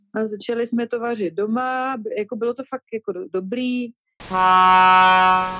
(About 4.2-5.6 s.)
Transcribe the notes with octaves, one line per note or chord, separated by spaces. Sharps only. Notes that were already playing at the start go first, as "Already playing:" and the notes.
F#3